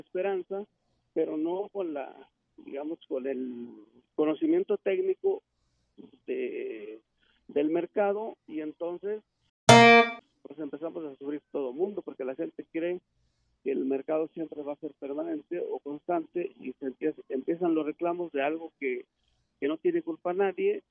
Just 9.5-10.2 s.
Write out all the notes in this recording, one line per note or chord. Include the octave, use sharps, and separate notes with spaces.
A#3